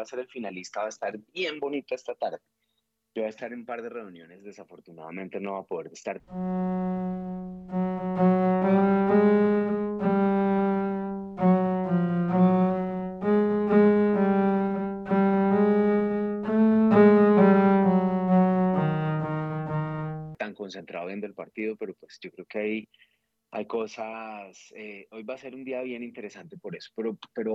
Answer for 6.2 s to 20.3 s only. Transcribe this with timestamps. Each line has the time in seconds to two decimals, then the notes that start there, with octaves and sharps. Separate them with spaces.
6.33 F#3
7.70 F#3
8.17 F#3
8.63 G3
9.09 G#3
10.01 G3
11.38 F#3
11.85 F3
12.30 F#3
13.23 G#3
13.69 G#3
14.15 G3
15.07 G3
15.53 G#3
16.45 A3
16.91 G#3
17.37 G3
17.83 F#3
18.29 F#3
18.75 D#3
19.22 D#3
19.67 D#3